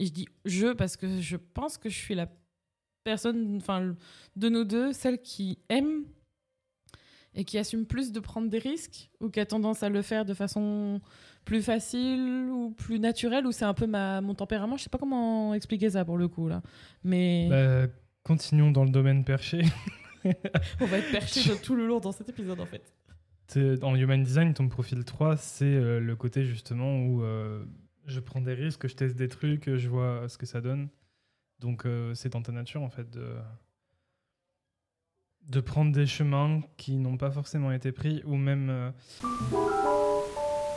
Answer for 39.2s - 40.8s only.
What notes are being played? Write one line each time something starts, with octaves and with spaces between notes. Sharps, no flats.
B3 D6
D2 B2 A3
E4 G4 G#4 F#5 B5
G5 E6 F6
D4 G#4 D5 G#5 B5
D5 A5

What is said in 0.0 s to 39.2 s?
Et je dis je parce que je pense que je suis la personne, enfin, de nous deux, celle qui aime et qui assume plus de prendre des risques ou qui a tendance à le faire de façon plus facile ou plus naturelle ou c'est un peu ma, mon tempérament. Je sais pas comment expliquer ça pour le coup là. Mais Bah, continuons dans le domaine perché. on va être perché de tout le long dans cet épisode en fait. Dans Human Design, ton profil 3, c'est euh, le côté justement où euh, je prends des risques, je teste des trucs, je vois ce que ça donne. Donc euh, c'est dans ta nature en fait de, de prendre des chemins qui n'ont pas forcément été pris ou même, euh,